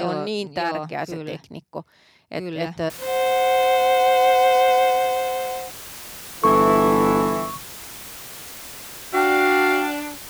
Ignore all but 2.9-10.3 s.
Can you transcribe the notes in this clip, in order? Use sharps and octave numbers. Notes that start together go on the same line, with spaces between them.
C5 F#5
G1 E3 E4 A4 C#6
D4 F#4 F5 G5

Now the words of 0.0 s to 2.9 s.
on, on niin tärkeä joo, se kyllä. teknikko. Että